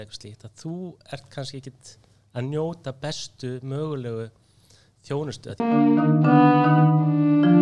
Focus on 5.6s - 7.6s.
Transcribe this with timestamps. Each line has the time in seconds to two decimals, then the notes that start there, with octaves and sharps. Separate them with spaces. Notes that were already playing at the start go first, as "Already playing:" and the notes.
Already playing: A#3
5.71 D3 D4
5.97 D#3 D#4
6.24 D3 B3 D4
6.64 D#3 D#4
7.04 D4
7.43 F3 F4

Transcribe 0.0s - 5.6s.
eða eitthvað slíkt að þú ert kannski ekkit að njóta bestu mögulegu þjónustu að